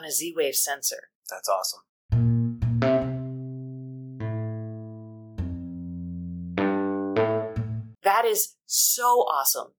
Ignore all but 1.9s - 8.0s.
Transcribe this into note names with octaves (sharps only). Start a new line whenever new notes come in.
A#2
A#2
C3
C3
A2
F2
G2
A2
A2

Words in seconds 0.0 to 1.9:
a Z Wave sensor. That's awesome.